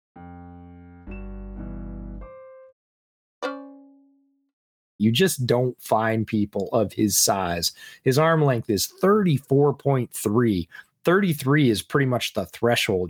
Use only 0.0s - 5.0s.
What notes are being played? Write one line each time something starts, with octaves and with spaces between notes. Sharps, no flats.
F2
G1 G2 F#4 E7
G2 B2 E3
C5 D6
C#4 C5 D5